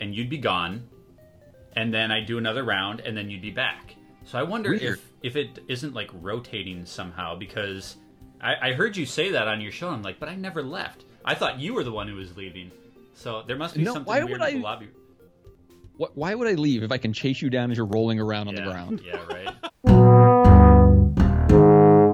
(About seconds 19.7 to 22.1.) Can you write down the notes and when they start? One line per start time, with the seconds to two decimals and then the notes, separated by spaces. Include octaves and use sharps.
19.87 A#2 F#3 B3
20.44 D2 G2
21.17 D#1 F4
21.49 G#2 D#3